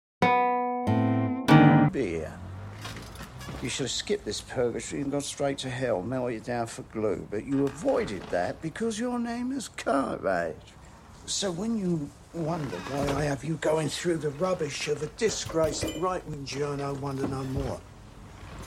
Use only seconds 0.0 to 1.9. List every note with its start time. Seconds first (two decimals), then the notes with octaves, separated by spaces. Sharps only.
0.22 B3
0.87 A2 C4
1.48 G#2 D3 D#3 A#3 C#4 D#4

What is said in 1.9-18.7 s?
be here. You should have skipped this purgatory and gone straight to hell, melted down for glue. But you avoided that because your name is Cartwright. So when you wonder why I have you going through the rubbish of a disgraced right-wing journal, wonder no more.